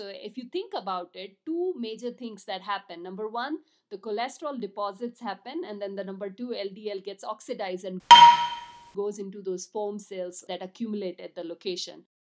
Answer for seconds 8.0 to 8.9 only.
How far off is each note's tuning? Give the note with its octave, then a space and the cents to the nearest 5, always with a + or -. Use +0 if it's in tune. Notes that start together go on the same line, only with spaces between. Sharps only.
A#5 +30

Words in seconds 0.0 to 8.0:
So, if you think about it, two major things that happen. Number one, the cholesterol deposits happen, and then the number two, LDL gets oxidized and